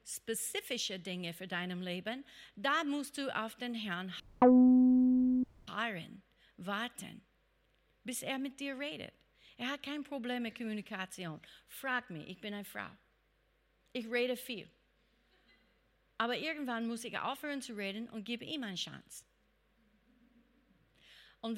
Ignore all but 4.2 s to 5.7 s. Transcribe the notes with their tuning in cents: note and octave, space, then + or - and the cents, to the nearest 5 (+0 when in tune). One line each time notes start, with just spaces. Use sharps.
B3 +45